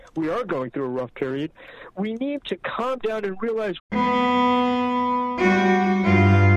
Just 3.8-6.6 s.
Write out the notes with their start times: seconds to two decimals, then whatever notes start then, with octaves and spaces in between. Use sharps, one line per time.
3.93 B3
5.38 G3 F#4
6.03 G2 F4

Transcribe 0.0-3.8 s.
We are going through a rough period. We need to calm down and realize